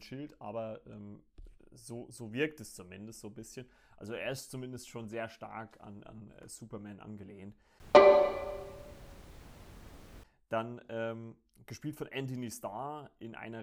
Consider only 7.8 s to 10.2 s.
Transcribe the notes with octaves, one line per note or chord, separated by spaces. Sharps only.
G4 C#5 D5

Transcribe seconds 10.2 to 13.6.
Dann ähm, gespielt von Anthony Starr in einer